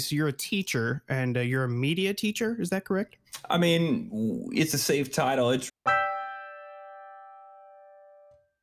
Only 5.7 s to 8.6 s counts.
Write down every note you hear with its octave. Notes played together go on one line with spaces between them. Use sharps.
D5 G5 E6 G6 B6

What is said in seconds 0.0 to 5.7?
so you're a teacher and uh, you're a media teacher. Is that correct? I mean, it's a safe title. It's